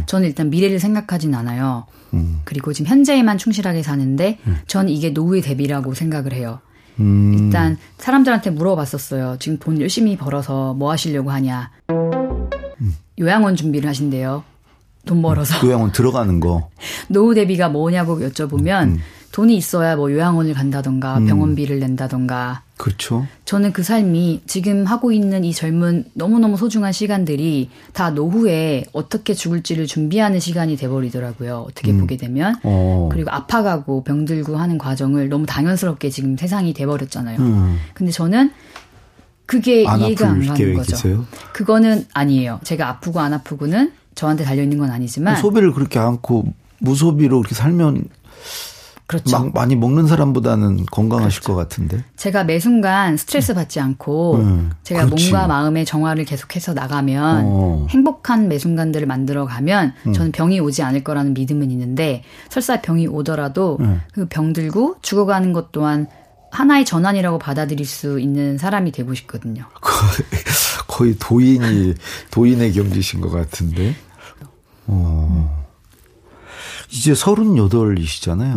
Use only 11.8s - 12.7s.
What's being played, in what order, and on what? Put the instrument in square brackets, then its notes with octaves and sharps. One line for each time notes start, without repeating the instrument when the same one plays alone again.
[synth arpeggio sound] E3
C4
B1
C#5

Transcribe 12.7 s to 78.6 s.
음. 요양원 준비를 하신대요. 돈 벌어서. 요양원 들어가는 거. 노후 대비가 뭐냐고 여쭤보면 음. 돈이 있어야 뭐 요양원을 간다던가 음. 병원비를 낸다던가. 그렇죠. 저는 그 삶이 지금 하고 있는 이 젊은 너무너무 소중한 시간들이 다 노후에 어떻게 죽을지를 준비하는 시간이 돼버리더라고요. 어떻게 음. 보게 되면. 어. 그리고 아파가고 병들고 하는 과정을 너무 당연스럽게 지금 세상이 돼버렸잖아요. 음. 근데 저는 그게 이해가 안 가는 거죠. 계세요? 그거는 아니에요. 제가 아프고 안 아프고는 저한테 달려있는 건 아니지만. 소비를 그렇게 않고 무소비로 그렇게 살면 그렇죠. 막 많이 먹는 사람보다는 건강하실 그렇죠. 것 같은데. 제가 매 순간 스트레스 받지 않고 음, 제가 그렇지. 몸과 마음의 정화를 계속해서 나가면 어. 행복한 매 순간들을 만들어 가면 음. 저는 병이 오지 않을 거라는 믿음은 있는데 설사 병이 오더라도 음. 그병 들고 죽어가는 것 또한 하나의 전환이라고 받아들일 수 있는 사람이 되고 싶거든요. 거의 도인이 도인의 경지신 것 같은데. 어. 이제 서른여덟이시잖아요.